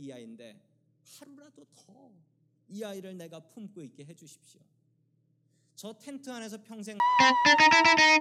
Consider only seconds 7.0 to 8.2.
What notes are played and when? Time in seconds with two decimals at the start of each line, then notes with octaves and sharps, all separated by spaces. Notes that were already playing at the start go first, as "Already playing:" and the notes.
Already playing: B5
7.20 C4
7.46 D4 A#5
7.60 D#4
7.72 E4
7.85 E4
7.98 D#4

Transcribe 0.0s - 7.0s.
이 아이인데 하루라도 더이 아이를 내가 품고 있게 해주십시오. 저 텐트 안에서 평생